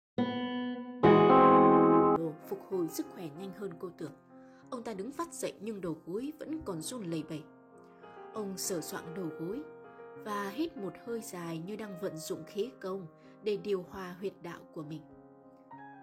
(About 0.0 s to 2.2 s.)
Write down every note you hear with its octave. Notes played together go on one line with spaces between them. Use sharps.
B3
E2 E3 G#3 F#4
C4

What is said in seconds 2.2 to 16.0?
lồ phục hồi sức khỏe nhanh hơn cô tưởng. Ông ta đứng phát dậy nhưng đầu gối vẫn còn run lẩy bẩy. Ông sờ soạn đầu gối và hít một hơi dài như đang vận dụng khí công để điều hòa huyệt đạo của mình.